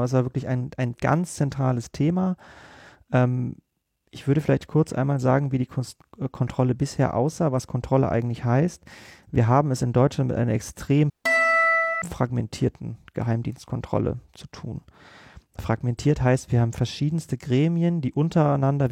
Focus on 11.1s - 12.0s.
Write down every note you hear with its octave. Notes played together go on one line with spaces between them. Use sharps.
E5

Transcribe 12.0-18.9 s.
fragmentierten Geheimdienstkontrolle zu tun. Fragmentiert heißt, wir haben verschiedenste Gremien, die untereinander